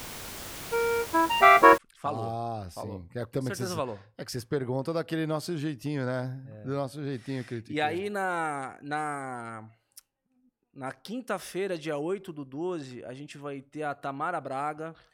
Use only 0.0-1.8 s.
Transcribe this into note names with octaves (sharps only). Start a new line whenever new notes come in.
A#4
E4
A#5
G4 E5 F5 G5
E4 F#4 A#4 C#5